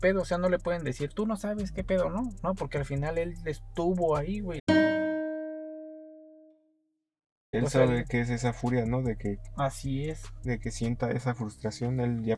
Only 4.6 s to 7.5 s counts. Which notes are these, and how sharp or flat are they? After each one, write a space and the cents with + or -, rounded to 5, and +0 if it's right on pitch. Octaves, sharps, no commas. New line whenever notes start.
D#4 +10